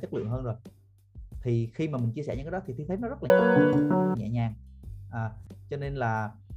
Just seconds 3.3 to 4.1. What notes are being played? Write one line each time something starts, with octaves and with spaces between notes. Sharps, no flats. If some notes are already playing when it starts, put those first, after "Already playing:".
Already playing: F#3 B4 C#5
A#3
D3
D3
F#3